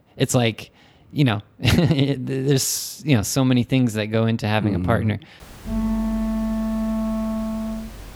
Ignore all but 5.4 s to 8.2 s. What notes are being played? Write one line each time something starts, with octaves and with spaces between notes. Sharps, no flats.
F#1 G#3 A3